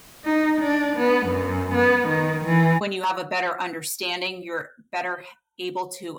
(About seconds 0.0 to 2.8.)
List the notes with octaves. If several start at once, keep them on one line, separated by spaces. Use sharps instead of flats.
D#4
D4
B3
F#2
B3
D#3
E3